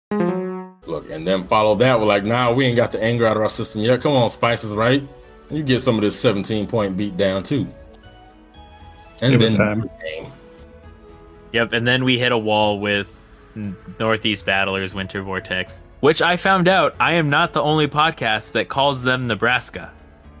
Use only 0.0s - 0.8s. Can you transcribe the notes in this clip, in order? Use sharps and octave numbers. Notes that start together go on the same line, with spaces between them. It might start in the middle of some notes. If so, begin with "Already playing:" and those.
G#3
F3
F#3